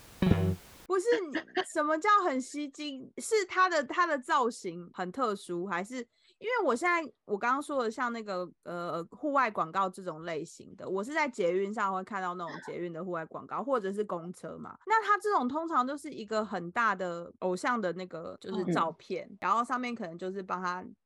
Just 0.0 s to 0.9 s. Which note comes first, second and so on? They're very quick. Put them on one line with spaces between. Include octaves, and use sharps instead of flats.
F#3 E3 F#2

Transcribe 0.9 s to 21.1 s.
不是什么叫很吸睛？是它的它的造型很特殊，还是因为我现在我刚刚说的像那个呃户外广告这种类型的，我是在捷运上会看到那种捷运的户外广告，或者是公车嘛。那它这种通常都是一个很大的偶像的那个就是嗯照片，然后上面可能就是帮他。